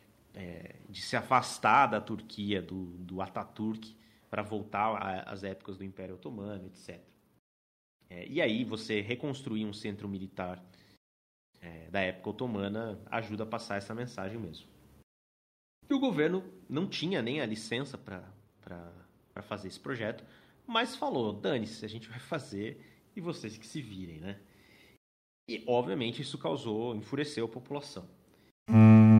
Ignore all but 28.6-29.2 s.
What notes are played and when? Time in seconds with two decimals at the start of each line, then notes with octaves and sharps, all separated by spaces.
28.71 A2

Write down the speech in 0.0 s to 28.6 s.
é, de se afastar da Turquia, do, do Ataturk, para voltar às épocas do Império Otomano, etc. É, e aí você reconstruir um centro militar é, da época otomana ajuda a passar essa mensagem mesmo. E o governo não tinha nem a licença para fazer esse projeto, mas falou: dane-se, a gente vai fazer e vocês que se virem, né? E, obviamente, isso causou, enfureceu a população.